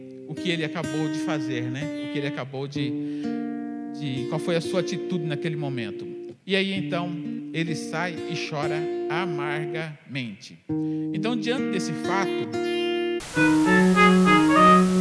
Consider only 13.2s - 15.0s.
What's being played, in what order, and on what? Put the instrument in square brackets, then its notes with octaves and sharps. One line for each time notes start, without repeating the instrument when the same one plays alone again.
[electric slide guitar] D#3 [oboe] B4
[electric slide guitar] F#3 [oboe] A4
[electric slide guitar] F#3 [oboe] G#4
[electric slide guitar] D#3 [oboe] G#4
[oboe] C#5
[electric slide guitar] F#3 [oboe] D#5